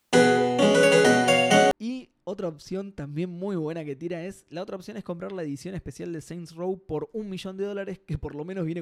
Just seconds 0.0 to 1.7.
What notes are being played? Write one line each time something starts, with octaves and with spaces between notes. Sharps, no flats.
B2 G#4 B4
G#3 C#4
B4
C#5
G#4 B4
B2 B4 D#5
C#5 F5
G#3 C#4 D#5 F#5